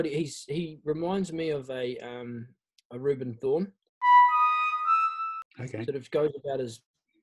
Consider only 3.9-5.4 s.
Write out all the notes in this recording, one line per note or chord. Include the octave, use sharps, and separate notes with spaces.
B5
D#6
E6